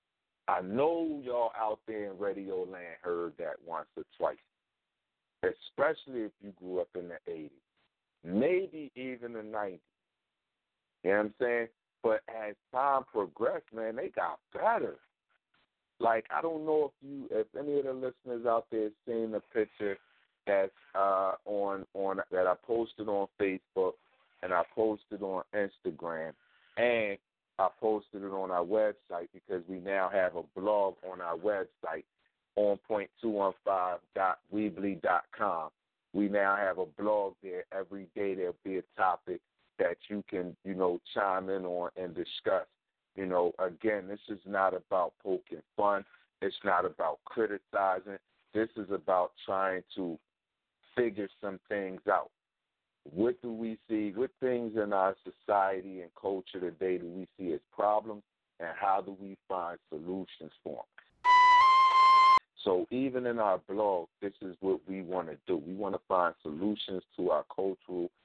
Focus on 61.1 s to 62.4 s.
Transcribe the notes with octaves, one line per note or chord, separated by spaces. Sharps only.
B5
C6
C6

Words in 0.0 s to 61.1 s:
I know y'all out there in Radio Land heard that once or twice, especially if you grew up in the 80s, maybe even the 90s. You know what I'm saying? But as time progressed, man, they got better. Like I don't know if you, if any of the listeners out there seen the picture that's uh, on on that I posted on Facebook and I posted on Instagram and I posted it on our website because we now have a blog on our website on point215.weebly.com. We now have a blog there. Every day there'll be a topic that you can, you know, chime in on and discuss. You know, again, this is not about poking fun. It's not about criticizing. This is about trying to figure some things out. what do we see? What things in our society and culture today do we see as problems, and how do we find solutions for them?